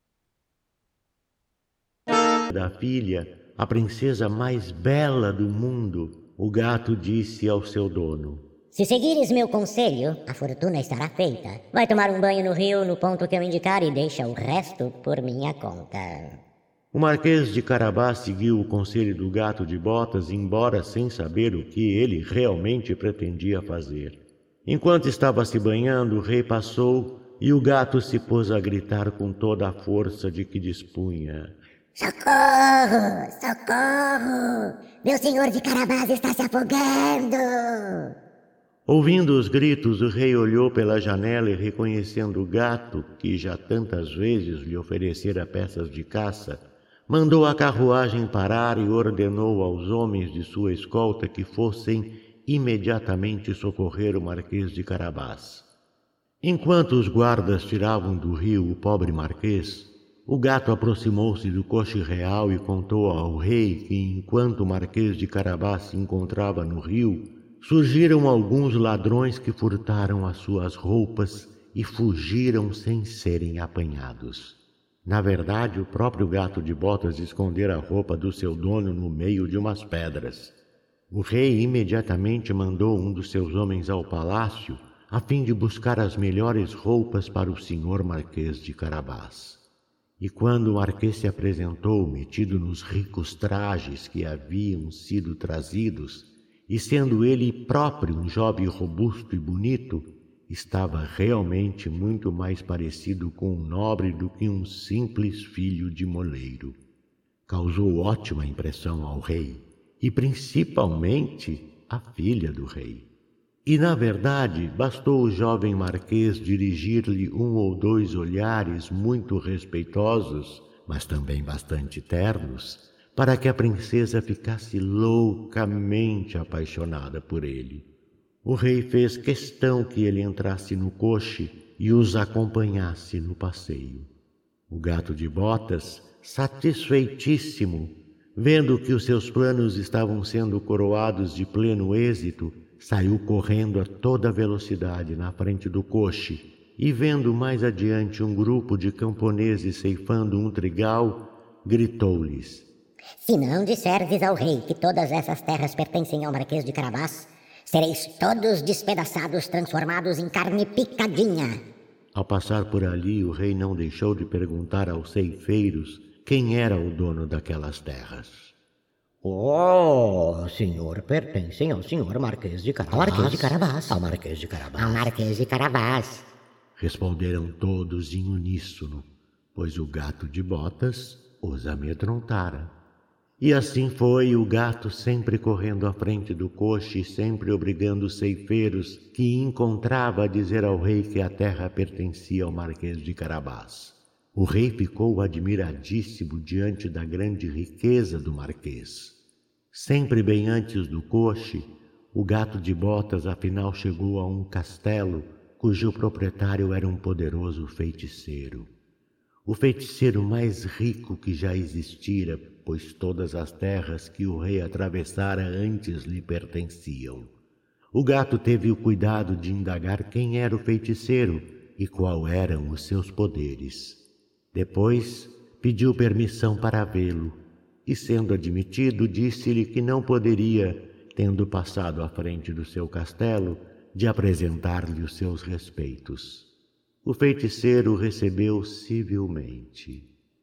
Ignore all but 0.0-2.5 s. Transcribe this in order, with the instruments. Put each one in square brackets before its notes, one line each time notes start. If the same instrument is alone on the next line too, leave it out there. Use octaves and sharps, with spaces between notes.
[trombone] A#3 [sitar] D#4 A4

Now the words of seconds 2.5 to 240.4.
da filha, a princesa mais bela do mundo, o gato disse ao seu dono: se seguires meu conselho, a fortuna estará feita. Vai tomar um banho no rio no ponto que eu indicar e deixa o resto por minha conta. O Marquês de Carabás seguiu o conselho do gato de botas, embora sem saber o que ele realmente pretendia fazer. Enquanto estava se banhando, o rei passou e o gato se pôs a gritar com toda a força de que dispunha. Socorro! Socorro! Meu senhor de Carabás está se afogando! Ouvindo os gritos, o rei olhou pela janela e, reconhecendo o gato, que já tantas vezes lhe oferecera peças de caça, mandou a carruagem parar e ordenou aos homens de sua escolta que fossem imediatamente socorrer o Marquês de Carabás. Enquanto os guardas tiravam do rio o pobre Marquês, o gato aproximou-se do coche real e contou ao rei que, enquanto o Marquês de Carabás se encontrava no rio, surgiram alguns ladrões que furtaram as suas roupas e fugiram sem serem apanhados. Na verdade, o próprio gato de botas escondera a roupa do seu dono no meio de umas pedras. O rei imediatamente mandou um dos seus homens ao palácio a fim de buscar as melhores roupas para o senhor Marquês de Carabás. E quando o Marquês se apresentou, metido nos ricos trajes que haviam sido trazidos, e sendo ele próprio um jovem robusto e bonito, estava realmente muito mais parecido com um nobre do que um simples filho de moleiro. Causou ótima impressão ao rei e principalmente à filha do rei. E, na verdade, bastou o jovem marquês dirigir-lhe um ou dois olhares muito respeitosos, mas também bastante ternos, para que a princesa ficasse loucamente apaixonada por ele. O rei fez questão que ele entrasse no coche e os acompanhasse no passeio. O gato de botas, satisfeitíssimo, vendo que os seus planos estavam sendo coroados de pleno êxito, saiu correndo a toda velocidade na frente do coche e, vendo mais adiante um grupo de camponeses ceifando um trigal, gritou-lhes: Se não disserdes ao rei que todas essas terras pertencem ao Marquês de Carabás, Sereis todos despedaçados, transformados em carne picadinha. Ao passar por ali, o rei não deixou de perguntar aos ceifeiros quem era o dono daquelas terras. Oh, senhor, pertencem ao senhor Marquês de Carabás. Ao Marquês de Carabás. Ao Marquês de Carabás. Ao Marquês de Carabás. Responderam todos em uníssono, pois o gato de botas os amedrontara. E assim foi o gato sempre correndo à frente do coche e sempre obrigando os ceifeiros que encontrava a dizer ao rei que a terra pertencia ao Marquês de Carabás. O rei ficou admiradíssimo diante da grande riqueza do Marquês. Sempre bem antes do coche, o gato de botas afinal chegou a um castelo cujo proprietário era um poderoso feiticeiro. O feiticeiro mais rico que já existira pois todas as terras que o rei atravessara antes lhe pertenciam. O gato teve o cuidado de indagar quem era o feiticeiro e qual eram os seus poderes. Depois pediu permissão para vê-lo e, sendo admitido, disse-lhe que não poderia, tendo passado à frente do seu castelo, de apresentar-lhe os seus respeitos. O feiticeiro recebeu civilmente.